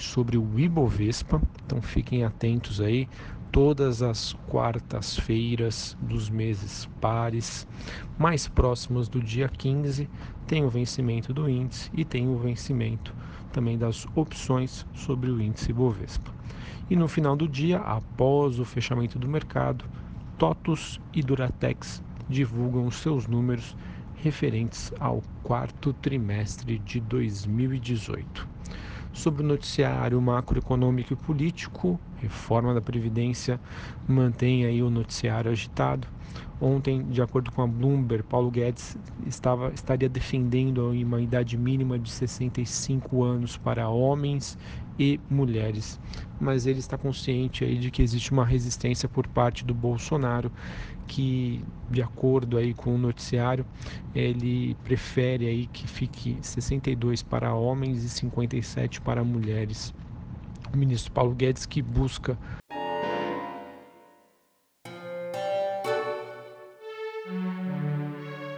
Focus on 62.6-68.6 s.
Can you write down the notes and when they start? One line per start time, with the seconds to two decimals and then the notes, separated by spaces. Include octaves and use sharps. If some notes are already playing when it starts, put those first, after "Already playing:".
62.71 F2 C#3 D4 G#5 A#5
63.03 C#4 F4 B4
64.85 F3
65.34 G3
65.84 F#4 A4 D5
66.79 A4
67.24 F#3
67.64 D3
68.16 C#5